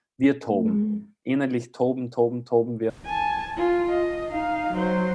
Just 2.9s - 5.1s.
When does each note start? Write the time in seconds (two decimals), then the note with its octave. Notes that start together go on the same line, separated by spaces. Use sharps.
3.06 G#5 A5
3.57 F4
3.90 D#5
4.30 D#4 F5
4.74 F#3 C5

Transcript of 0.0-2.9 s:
Wir toben. Mhm. Innerlich toben, toben, toben wir.